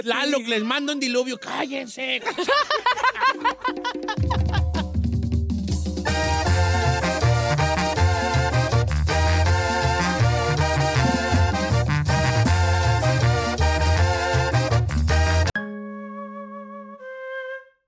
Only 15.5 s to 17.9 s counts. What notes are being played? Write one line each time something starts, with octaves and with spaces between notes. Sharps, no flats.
G#3 C#5 G#6
C5